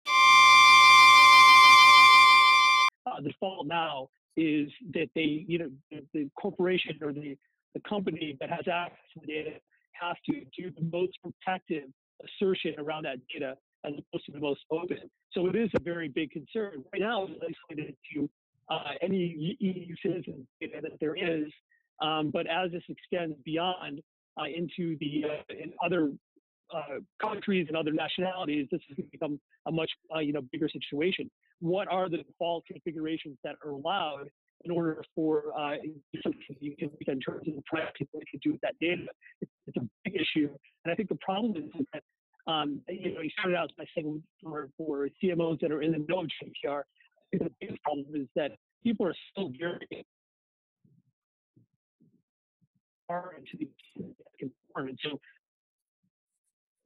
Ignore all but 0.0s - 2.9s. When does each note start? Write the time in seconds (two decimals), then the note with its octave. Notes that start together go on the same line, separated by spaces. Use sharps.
0.11 C6 D6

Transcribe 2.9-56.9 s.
uh, the default now is that they, you know, the, the corporation or the, the company that has access to the data has to do the most protective assertion around that data as opposed to the most open. So it is a very big concern. Right now, it's isolated to uh, any EU citizen data that there is, um, but as this extends beyond uh, into the uh, in other uh, countries and other nationalities, this is going to become a much uh, you know bigger situation. What are the default configurations that are allowed in order for uh, something you can in terms of the privacy what you can do with that data? It's, it's, a big issue, and I think the problem is, is that um, you know you started out by saying for, for CMOs that are in the know of GDPR, I think the biggest problem is that people are still very far into the and so